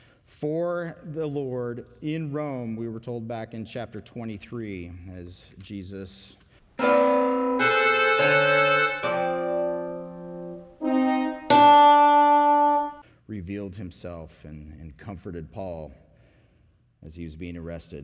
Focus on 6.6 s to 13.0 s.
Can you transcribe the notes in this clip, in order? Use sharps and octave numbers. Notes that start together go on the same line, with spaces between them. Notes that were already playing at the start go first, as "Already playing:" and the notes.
A#3 C4 B4 D5
B2 G#4 A4 C5 F#6
D3 C#5 G#5
F3 C4 D5
C4 D#4
D4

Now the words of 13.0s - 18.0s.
revealed himself and, and comforted Paul as he was being arrested.